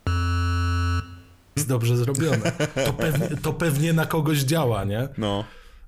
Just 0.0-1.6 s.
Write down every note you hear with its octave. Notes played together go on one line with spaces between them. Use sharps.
F2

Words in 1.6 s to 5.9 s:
jest dobrze zrobione. To pewnie, to pewnie na kogoś działa, nie? No.